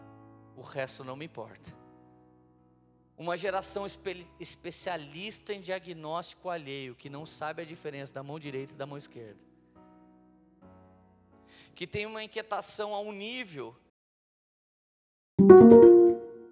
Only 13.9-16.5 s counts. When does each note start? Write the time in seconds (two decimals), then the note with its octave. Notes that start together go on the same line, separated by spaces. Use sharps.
15.39 G3
15.49 F#4
15.60 A#3
15.71 A#4
15.82 F4